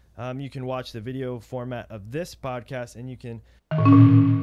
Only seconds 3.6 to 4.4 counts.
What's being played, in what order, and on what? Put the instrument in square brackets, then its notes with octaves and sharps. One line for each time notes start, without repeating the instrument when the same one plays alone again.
[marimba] D#3
A2
C#4
A#2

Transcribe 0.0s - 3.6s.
um, you can watch the video format of this podcast, and you can